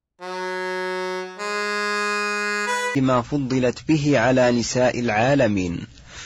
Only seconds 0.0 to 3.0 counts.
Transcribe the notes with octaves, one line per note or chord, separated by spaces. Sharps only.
F#3
G#3
B4